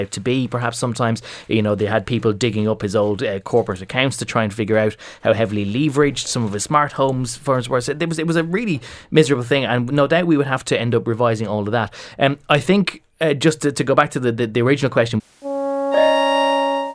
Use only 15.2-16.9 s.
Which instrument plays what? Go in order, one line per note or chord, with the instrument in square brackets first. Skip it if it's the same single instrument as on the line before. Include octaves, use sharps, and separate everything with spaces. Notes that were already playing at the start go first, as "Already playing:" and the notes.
[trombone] C#4
[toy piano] D5 D#5 [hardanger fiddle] A#5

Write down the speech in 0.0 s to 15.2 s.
out to be. Perhaps sometimes, you know, they had people digging up his old uh, corporate accounts to try and figure out how heavily leveraged some of his smart homes firms were. So it was it was a really miserable thing, and no doubt we would have to end up revising all of that. Um, I think uh, just to, to, go back to the, the, the, original question